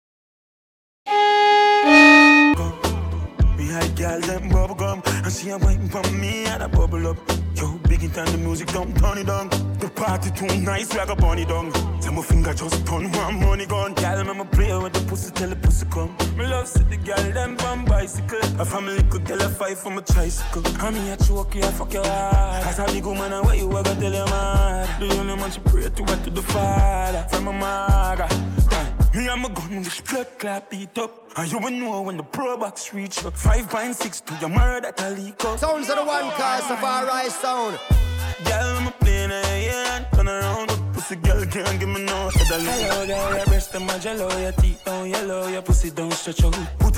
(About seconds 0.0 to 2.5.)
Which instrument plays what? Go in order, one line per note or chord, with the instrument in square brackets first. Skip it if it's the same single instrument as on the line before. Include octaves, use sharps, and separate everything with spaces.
[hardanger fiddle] G#4
D4 D#5